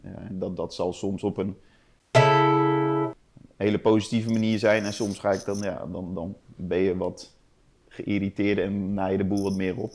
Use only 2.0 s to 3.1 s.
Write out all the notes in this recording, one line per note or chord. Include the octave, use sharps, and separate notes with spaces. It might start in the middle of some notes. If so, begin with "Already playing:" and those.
C#3 E4 A4